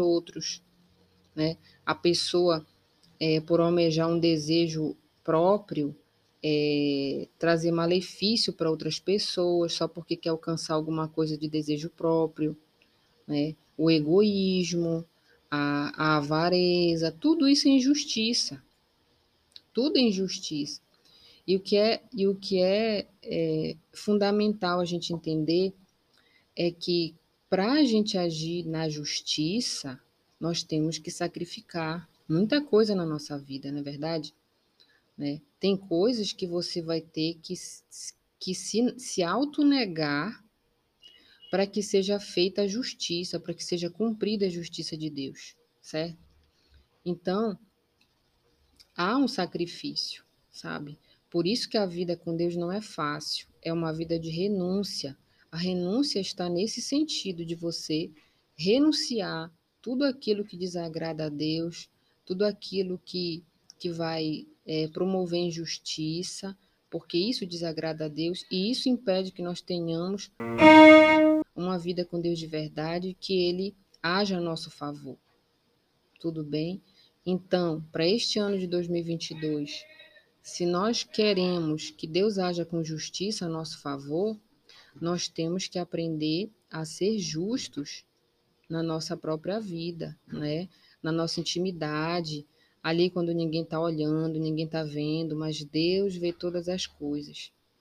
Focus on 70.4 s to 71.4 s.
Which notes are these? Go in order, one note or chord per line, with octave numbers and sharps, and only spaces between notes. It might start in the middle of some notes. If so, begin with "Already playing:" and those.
Already playing: A#2
D#4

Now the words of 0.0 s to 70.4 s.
outros, né? A pessoa é, por almejar um desejo próprio, é, trazer malefício para outras pessoas só porque quer alcançar alguma coisa de desejo próprio, né? O egoísmo, a, a avareza, tudo isso é injustiça. Tudo é injustiça. E o que é, e o que é, é fundamental a gente entender é que para a gente agir na justiça, nós temos que sacrificar muita coisa na nossa vida, não é verdade? Né? Tem coisas que você vai ter que, que se, se autonegar para que seja feita a justiça, para que seja cumprida a justiça de Deus, certo? Então, há um sacrifício, sabe? Por isso que a vida com Deus não é fácil, é uma vida de renúncia. A renúncia está nesse sentido de você renunciar tudo aquilo que desagrada a Deus, tudo aquilo que, que vai é, promover injustiça, porque isso desagrada a Deus e isso impede que nós tenhamos